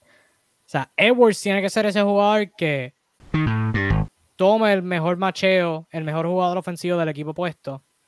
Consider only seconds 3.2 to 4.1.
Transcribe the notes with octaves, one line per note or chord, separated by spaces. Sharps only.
D#3
A2
G2
G#1